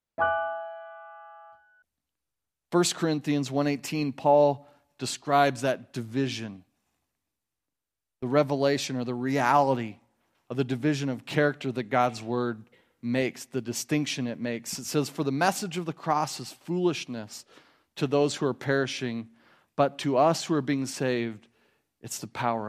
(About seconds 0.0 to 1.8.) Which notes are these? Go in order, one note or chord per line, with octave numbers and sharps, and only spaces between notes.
E5 G#5 D6 F#6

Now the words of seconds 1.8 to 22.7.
1 Corinthians 1:18 Paul describes that division the revelation or the reality of the division of character that God's word makes the distinction it makes. It says for the message of the cross is foolishness to those who are perishing but to us who are being saved it's the power